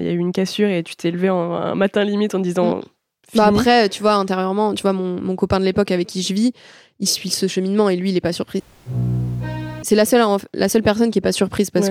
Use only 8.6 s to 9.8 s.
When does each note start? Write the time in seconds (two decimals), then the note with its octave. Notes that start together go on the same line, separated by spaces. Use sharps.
8.85 B1
9.41 D#4